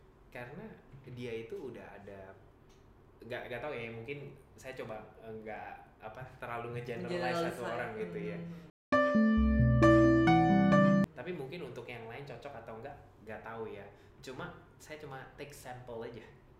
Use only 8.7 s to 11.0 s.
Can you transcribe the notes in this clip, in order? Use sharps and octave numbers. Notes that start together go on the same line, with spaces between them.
C4 D5
A3
C2
B2
E4 D5
C4
E3 F#5
G3
D3 D5